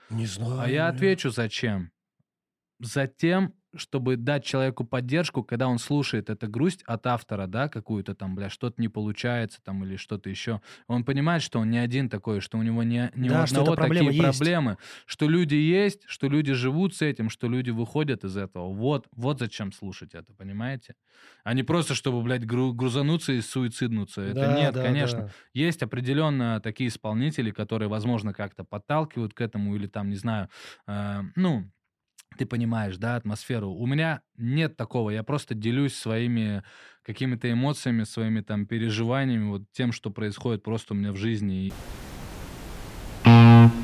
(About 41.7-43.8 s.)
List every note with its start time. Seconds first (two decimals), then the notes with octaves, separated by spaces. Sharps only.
43.26 A#2